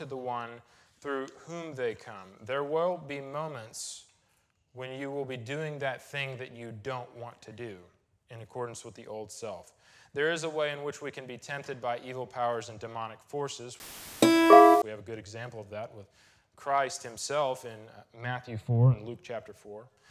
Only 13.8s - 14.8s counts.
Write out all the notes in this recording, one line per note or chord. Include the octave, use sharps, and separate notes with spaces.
E4
G#4 F5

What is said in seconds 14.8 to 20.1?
We have a good example of that with Christ himself in uh, Matthew 4 and Luke chapter 4.